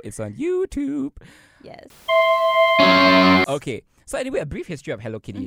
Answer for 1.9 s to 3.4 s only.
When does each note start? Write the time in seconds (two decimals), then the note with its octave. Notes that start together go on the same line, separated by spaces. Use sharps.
2.09 E5 C6
2.80 F#3 C#4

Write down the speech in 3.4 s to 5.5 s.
Okay. So anyway, a brief history of Hello Kitty.